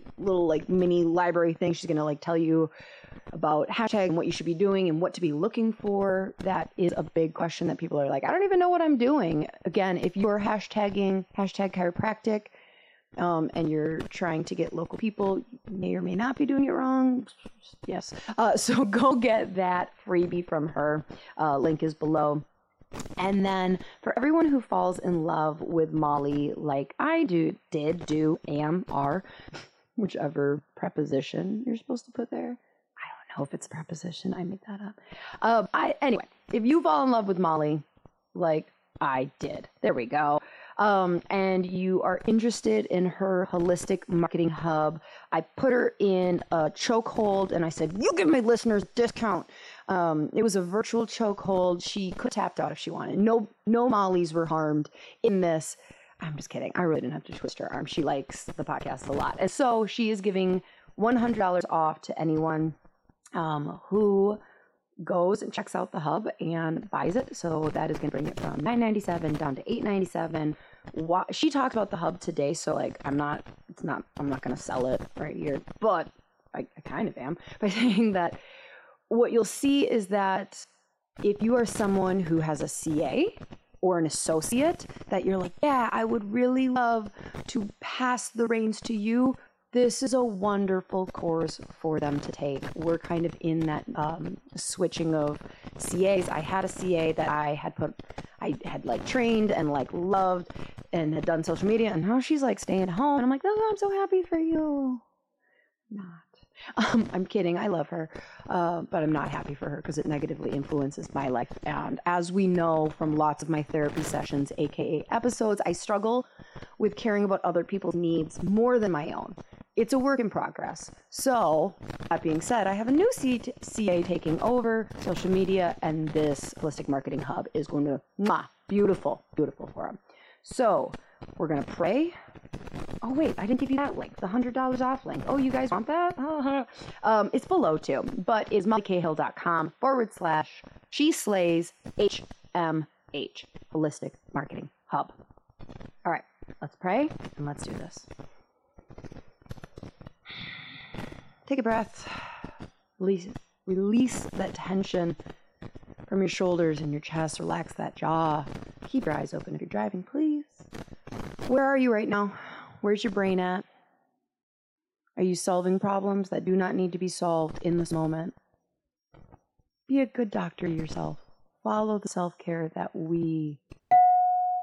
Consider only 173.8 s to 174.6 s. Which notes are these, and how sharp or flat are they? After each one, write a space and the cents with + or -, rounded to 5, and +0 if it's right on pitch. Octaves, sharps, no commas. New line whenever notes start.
F#5 -30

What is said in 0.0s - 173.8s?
little like mini library thing. She's gonna like tell you about hashtag and what you should be doing and what to be looking for. That is a big question that people are like, I don't even know what I'm doing. Again, if you're hashtagging hashtag chiropractic um, and you're trying to get local people, you may or may not be doing it wrong. Yes. Uh, so go get that freebie from her. Uh, link is below. And then for everyone who falls in love with Molly, like I do, did, do, am, are, whichever preposition you're supposed to put there I don't know if it's preposition. I made that up. Uh, I anyway, if you fall in love with Molly, like I did, there we go. Um, and you are interested in her holistic marketing hub, I put her in a chokehold and I said, You give my listeners discount. Um, it was a virtual chokehold. She could tapped out if she wanted. No, no Mollies were harmed in this. I'm just kidding. I really didn't have to twist her arm. She likes the podcast a lot. And so she is giving $100 off to anyone um, who goes and checks out the hub and buys it. So that is going to bring it from 9.97 down to 8.97. She talked about the hub today, so like I'm not, it's not, I'm not going to sell it right here, but I, I kind of am by saying that what you'll see is that if you are someone who has a CA or an associate that you're like, yeah, I would really love to pass the reins to you this is a wonderful course for them to take. We're kind of in that um, switching of CAs. I had a CA that I had put, I had like trained and like loved and had done social media, and now she's like staying at home. And I'm like, oh, I'm so happy for you. Not. Um, I'm kidding. I love her, uh, but I'm not happy for her because it negatively influences my life. And as we know from lots of my therapy sessions, aka episodes, I struggle with caring about other people's needs more than my own. It's a work in progress. So, that being said, I have a new CA taking over social media, and this holistic marketing hub is going to, mwah, beautiful, beautiful for them. So, we're going to pray. Oh, wait, I didn't give you that link, the $100 off link. Oh, you guys want that? um, it's below too, but it's mollycahill.com forward slash she slays HMH, Holistic Marketing Hub. All right, let's pray and let's do this. Take a breath. Release, release that tension from your shoulders and your chest. Relax that jaw. Keep your eyes open if you're driving, please. Where are you right now? Where's your brain at? Are you solving problems that do not need to be solved in this moment? Be a good doctor yourself. Follow the self care that we